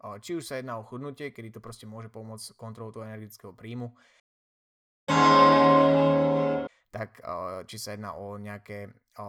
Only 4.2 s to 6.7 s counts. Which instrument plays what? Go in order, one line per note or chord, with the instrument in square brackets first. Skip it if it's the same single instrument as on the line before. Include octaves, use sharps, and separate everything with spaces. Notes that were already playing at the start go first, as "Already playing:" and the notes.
[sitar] D#2 G#2 C#4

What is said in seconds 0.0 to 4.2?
Či už sa jedná o chudnutie, kedy to proste môže pomôcť kontrolu toho energetického príjmu,